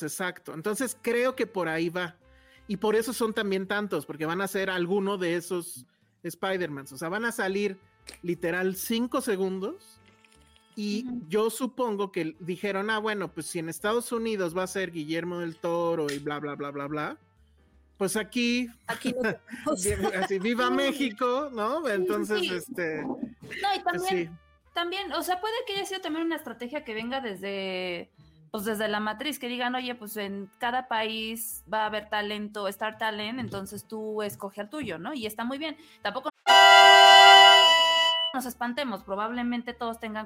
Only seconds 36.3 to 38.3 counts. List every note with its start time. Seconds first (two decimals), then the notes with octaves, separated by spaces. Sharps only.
36.48 G4 E5 F5 G5 B5 F#7